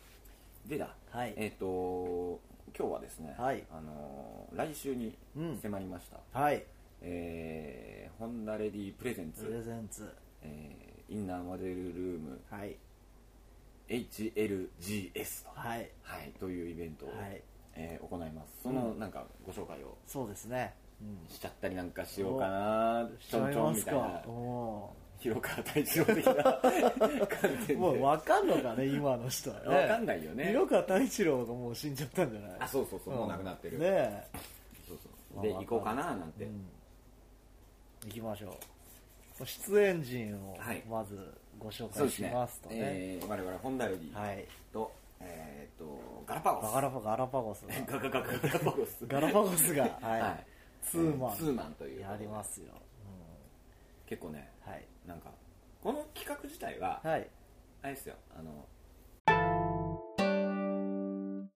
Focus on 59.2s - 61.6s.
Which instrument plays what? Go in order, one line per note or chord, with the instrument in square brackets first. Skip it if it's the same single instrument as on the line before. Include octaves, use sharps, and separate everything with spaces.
[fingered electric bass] G1 E3 [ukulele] E4 A4 B4 [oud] F4 [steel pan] A5
[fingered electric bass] G3 [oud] D4 G4 C#5